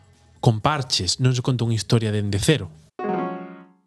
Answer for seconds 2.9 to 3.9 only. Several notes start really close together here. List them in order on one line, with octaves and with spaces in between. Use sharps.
F#4 G#3 F#3 F3 C#4